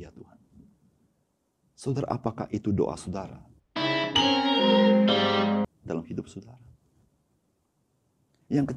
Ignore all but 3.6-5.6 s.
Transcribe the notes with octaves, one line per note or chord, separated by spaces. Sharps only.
C2 C#3 D#4 E4
C4 C#4 A#4 G#5 F#7
F#3 G#3 C4 F#4 C5
G#2 G3 D5 F5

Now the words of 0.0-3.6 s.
ya Tuhan. Saudara, apakah itu doa saudara